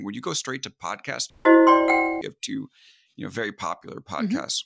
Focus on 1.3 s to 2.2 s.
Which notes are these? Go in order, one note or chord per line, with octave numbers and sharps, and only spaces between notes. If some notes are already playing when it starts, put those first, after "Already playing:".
E4 F#4 C5 D#5
D5 G5 C6
F#5 G5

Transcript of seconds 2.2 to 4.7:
You have two, you know, very popular podcasts.